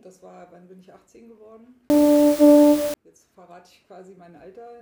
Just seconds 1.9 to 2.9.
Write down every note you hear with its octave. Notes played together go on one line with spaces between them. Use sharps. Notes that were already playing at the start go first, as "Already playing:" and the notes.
Already playing: D4
D4